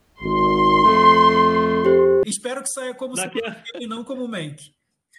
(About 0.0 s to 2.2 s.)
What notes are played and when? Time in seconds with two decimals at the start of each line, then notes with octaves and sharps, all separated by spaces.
0.22 G#1 C6
0.84 F2 A3
1.85 G4 C5